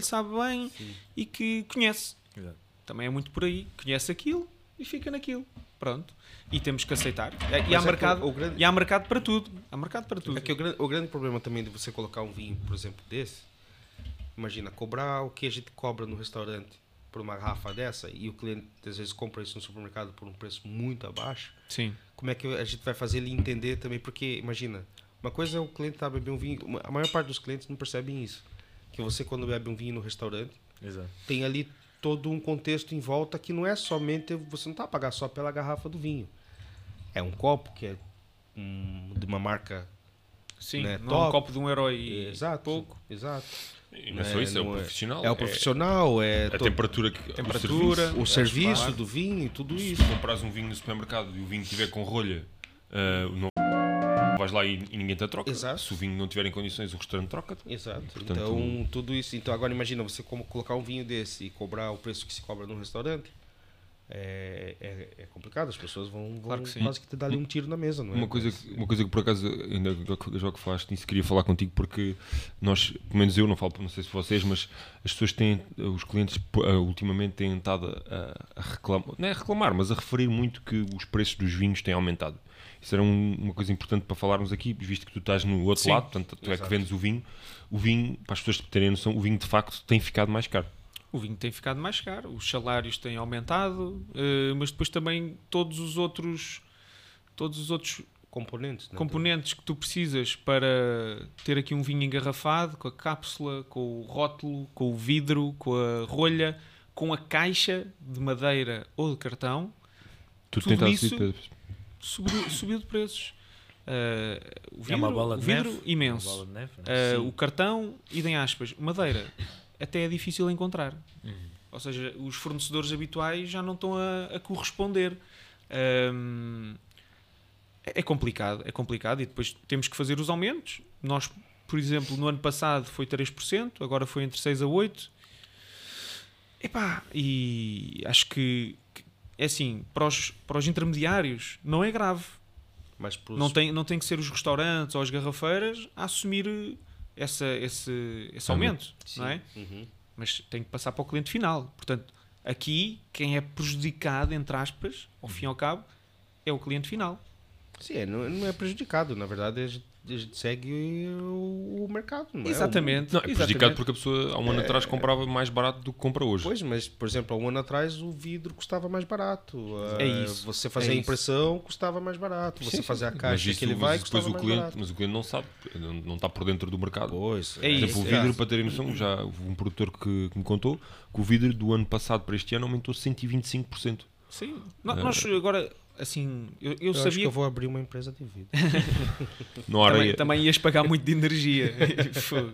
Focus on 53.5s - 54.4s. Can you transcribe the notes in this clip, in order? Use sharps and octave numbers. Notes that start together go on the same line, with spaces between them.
F3 B3 D4 F5
C#5
D5
B2 F#3 C#4 F5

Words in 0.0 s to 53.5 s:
sabe bem e que conhece. Exato. Também é muito por aí, conhece aquilo e fica naquilo. Pronto. E temos que aceitar. E há, é mercado, grande- e há mercado para tudo. Há mercado para tudo. É que o grande, o grande problema também de você colocar um vinho, por exemplo, desse, imagina, cobrar o que a gente cobra no restaurante por uma garrafa dessa e o cliente às vezes compra isso no supermercado por um preço muito abaixo, Sim. como é que a gente vai fazer ele entender também? Porque, imagina, uma coisa é o cliente estar bebendo um vinho, a maior parte dos clientes não percebem isso. Que você, quando bebe um vinho no restaurante, Exato. tem ali todo um contexto em volta que não é somente você não está a pagar só pela garrafa do vinho. É um copo que é hum, de uma marca Sim, Né, não é um top. copo de um herói exato, pouco. exato. E não é só isso, é o não profissional. É o profissional, é, a temperatura que Temperatura, o o serviço. serviço claro. do vinho e tudo Se isso. compras um vinho no supermercado e o vinho estiver com rolha, ah, não